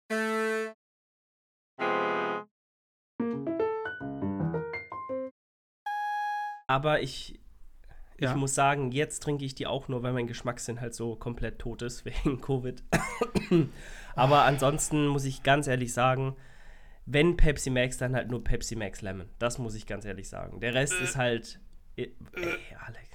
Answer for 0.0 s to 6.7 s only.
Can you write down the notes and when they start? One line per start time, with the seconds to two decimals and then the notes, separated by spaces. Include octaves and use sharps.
0.10 A3
1.79 C3 F3 G#3 B3 G4
3.20 A#3
3.33 C#3
3.47 E4
3.60 A4
3.85 F#6
4.00 C#2
4.22 G2
4.40 E2
4.54 A#4
4.73 C7
4.92 C6
5.09 C4
5.86 G#5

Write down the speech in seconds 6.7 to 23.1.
Aber ich, Ja. ich muss sagen, jetzt trinke ich die auch nur, weil mein Geschmackssinn halt so komplett tot ist wegen Covid. Aber ansonsten muss ich ganz ehrlich sagen, wenn Pepsi Max, dann halt nur Pepsi Max Lemon. Das muss ich ganz ehrlich sagen. Der Rest ist halt. Ey, Alec.